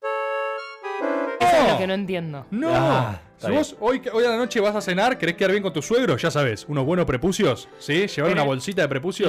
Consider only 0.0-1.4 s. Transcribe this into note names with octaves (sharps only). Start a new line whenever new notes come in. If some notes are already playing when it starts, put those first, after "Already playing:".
A4 C#5
C#6 F6
G4 G#4 G#5 B5 D#6
C#4 D4 E4 B4 C5
A#4 C5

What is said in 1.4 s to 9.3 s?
eso es lo que no entiendo. No. Ah, está si vos hoy, hoy a la noche vas a cenar, querés quedar bien con tu suegro, ya sabes, unos buenos prepucios, ¿sí? Llevar Pero una bolsita de prepucios.